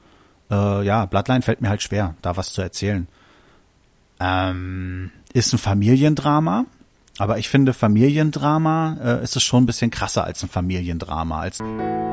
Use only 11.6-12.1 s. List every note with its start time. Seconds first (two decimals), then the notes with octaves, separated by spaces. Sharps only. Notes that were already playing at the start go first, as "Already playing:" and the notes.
Already playing: A2
11.79 E3 F#4